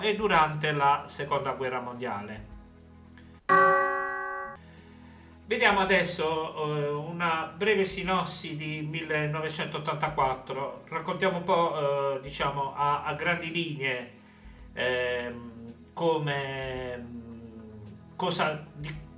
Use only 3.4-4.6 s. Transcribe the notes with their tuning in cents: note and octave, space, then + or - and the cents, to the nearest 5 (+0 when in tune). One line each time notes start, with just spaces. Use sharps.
C#4 +0 G4 -40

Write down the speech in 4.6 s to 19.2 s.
Vediamo adesso eh, una breve sinossi di 1984, raccontiamo un po' eh, diciamo a, a, grandi linee ehm, come cosa, di,